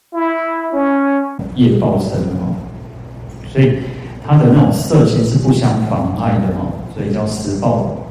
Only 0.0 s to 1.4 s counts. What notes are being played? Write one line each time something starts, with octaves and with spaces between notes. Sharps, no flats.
E4
C#4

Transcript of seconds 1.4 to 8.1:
业报身的哈，所以它的那种色心是不相妨碍的哈，所以叫十报